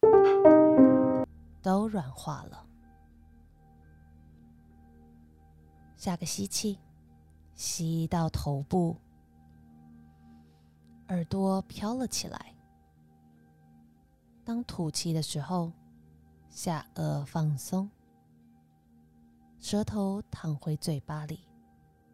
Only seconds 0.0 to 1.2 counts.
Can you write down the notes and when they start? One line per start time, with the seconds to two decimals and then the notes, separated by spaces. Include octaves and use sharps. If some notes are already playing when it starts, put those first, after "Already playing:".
0.03 A4
0.13 G4
0.45 D#4
0.77 C4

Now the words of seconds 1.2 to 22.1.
都软化了，下个吸气，吸到头部，耳朵飘了起来。当吐气的时候，下颚放松，舌头躺回嘴巴里，